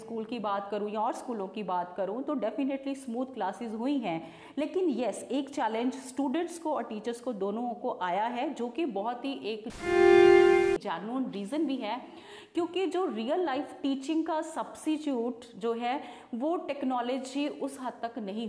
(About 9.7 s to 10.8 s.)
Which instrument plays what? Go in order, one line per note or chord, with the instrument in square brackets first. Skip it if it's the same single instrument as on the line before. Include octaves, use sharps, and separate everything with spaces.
[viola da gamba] F4 G4